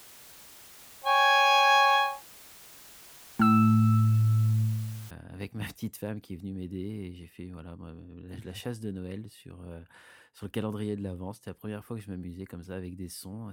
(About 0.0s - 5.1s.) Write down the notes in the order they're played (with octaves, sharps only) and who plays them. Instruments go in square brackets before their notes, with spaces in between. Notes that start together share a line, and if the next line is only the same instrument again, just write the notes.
[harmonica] C#5 G5 G#5
[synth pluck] A2 E6